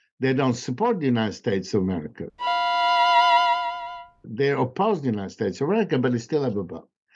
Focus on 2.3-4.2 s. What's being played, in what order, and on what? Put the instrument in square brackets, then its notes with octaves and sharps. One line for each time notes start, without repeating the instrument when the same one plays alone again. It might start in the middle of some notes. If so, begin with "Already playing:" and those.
[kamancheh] F5 B5